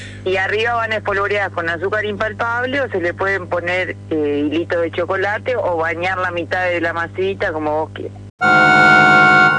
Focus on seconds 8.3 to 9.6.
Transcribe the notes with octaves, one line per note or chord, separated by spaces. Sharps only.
D2 G#2 D#3 F#5 F6